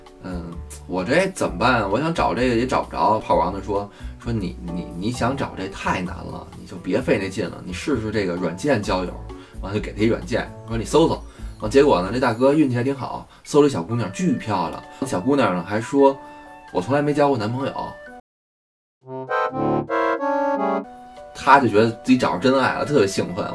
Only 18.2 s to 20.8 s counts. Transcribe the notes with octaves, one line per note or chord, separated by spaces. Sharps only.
C3
A4 B4 C5 D#5 F#5 G5
D2 A2 D3 C4
E4 A#4 C5 C#5 E5 F5
C#4 D4 C#5
G3 A3 C#4 G#4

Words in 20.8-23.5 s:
他就觉得自己找着真爱了，特别兴奋。